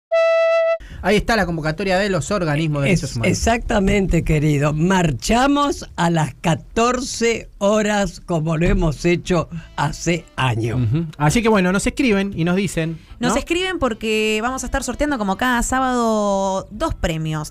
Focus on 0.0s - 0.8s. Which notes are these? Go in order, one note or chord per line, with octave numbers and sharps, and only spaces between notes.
E5